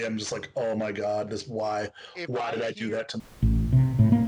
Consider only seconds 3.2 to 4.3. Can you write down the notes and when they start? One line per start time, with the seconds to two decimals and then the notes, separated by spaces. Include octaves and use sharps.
3.42 A1
3.73 C3
3.99 A2
4.12 A#3